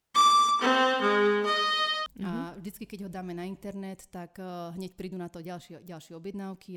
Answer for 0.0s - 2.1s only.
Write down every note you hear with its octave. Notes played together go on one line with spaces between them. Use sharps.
D6
C4
G#3
D#5